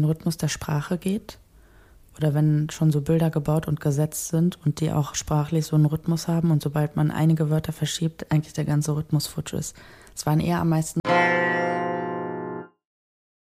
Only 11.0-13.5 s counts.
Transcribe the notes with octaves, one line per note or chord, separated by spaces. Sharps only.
G#2 B2 F3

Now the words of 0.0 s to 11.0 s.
Rhythmus der Sprache geht oder wenn schon so Bilder gebaut und gesetzt sind und die auch sprachlich so einen Rhythmus haben und sobald man einige Wörter verschiebt, eigentlich der ganze Rhythmus futsch ist. Es waren eher am meisten